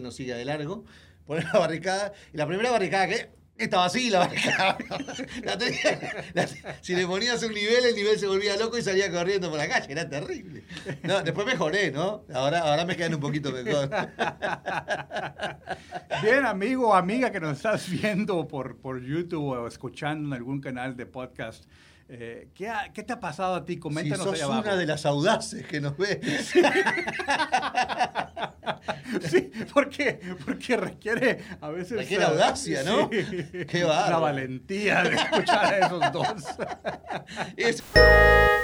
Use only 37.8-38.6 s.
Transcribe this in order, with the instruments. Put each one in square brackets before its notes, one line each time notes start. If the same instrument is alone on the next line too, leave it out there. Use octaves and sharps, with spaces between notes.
[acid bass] A1 [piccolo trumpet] G#4 [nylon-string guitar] A#4 B4 D#5 [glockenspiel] A#6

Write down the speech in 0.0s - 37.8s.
no siga de largo? Ponen la barricada, y la primera barricada que estaba así la si le ponías un nivel, el nivel se volvía loco y salía corriendo por la calle. Era terrible. No, después mejoré, ¿no? Ahora, ahora me quedan un poquito mejor. Bien, amigo o amiga que nos estás viendo por, por YouTube o escuchando en algún canal de podcast, eh, ¿qué, ha- qué te ha pasado a ti? Si Coméntanos sos ahí abajo. una de las audaces que nos ve. Sí, porque, porque requiere a veces... Requiere audacia, ¿no? sí, Qué bárbaro. La valentía de escuchar a esos dos. Es